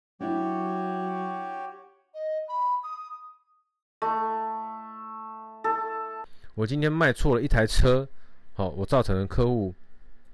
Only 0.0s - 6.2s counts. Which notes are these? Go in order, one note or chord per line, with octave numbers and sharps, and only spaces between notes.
F#3 D4 E4 F#4 G4 C#5
D#5
B5
D#6
A3
A4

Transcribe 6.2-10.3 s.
我今天卖错了一台车，好，我造成了客户。